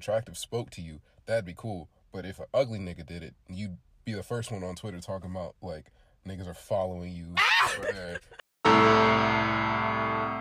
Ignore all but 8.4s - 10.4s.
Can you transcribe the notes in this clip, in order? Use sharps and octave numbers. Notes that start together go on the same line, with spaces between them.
C2 A2 A4 A#5 E6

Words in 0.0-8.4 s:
attractive spoke to you that'd be cool. But if an ugly nigga did it you'd be the first one on twitter talking about like niggas are following you. Or ah!